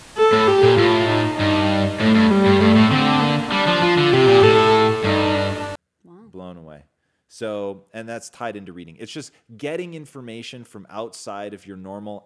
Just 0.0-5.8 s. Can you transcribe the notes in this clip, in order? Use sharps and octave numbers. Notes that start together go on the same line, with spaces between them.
A4
A2
G4
A#2
A2 F4
D#4
G2 D#4
A2 A3
G2
G3
G2
G2 A3
A2
D3 C4
A#3
G3 D4
F3
F3 F4
D3
C3 G4
A#2
A2 A4
G2 D#4
D4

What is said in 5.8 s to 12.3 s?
Wow. Blown away. So, and that's tied into reading. It's just getting information from outside of your normal.